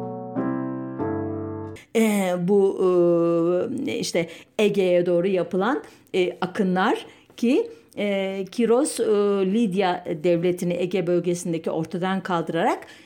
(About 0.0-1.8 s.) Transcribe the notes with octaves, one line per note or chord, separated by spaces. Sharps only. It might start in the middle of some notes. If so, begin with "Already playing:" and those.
Already playing: B2 F#3 A3
C3 G3 C4 E4
G2 D3 A3 E4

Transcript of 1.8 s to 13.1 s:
e, bu e, işte Ege'ye doğru yapılan e, akınlar ki e, Kiros e, Lidya devletini Ege bölgesindeki ortadan kaldırarak